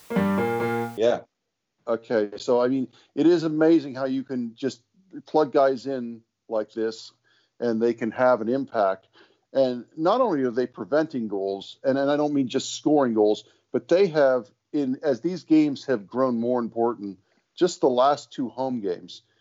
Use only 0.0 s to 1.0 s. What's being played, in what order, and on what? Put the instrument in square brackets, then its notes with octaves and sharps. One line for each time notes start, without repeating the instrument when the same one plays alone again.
[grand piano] A#3
G2 G3
A#2 A#3
A#2 A#3